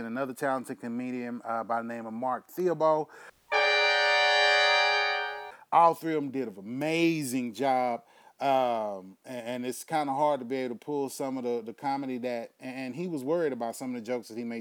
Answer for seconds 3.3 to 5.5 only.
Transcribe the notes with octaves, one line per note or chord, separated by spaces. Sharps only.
G#4 C#5 D5 F#5 G5 A#5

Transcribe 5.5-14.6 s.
All three of them did an amazing job um, and, and, it's kind of hard to be able to pull some of the, the comedy that, and he was worried about some of the jokes that he may